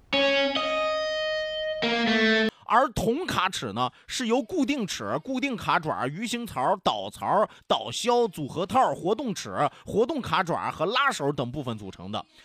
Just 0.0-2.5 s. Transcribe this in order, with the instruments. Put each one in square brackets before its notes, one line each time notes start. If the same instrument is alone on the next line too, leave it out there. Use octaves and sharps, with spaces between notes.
[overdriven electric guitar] C#4
D#5
A#3
A3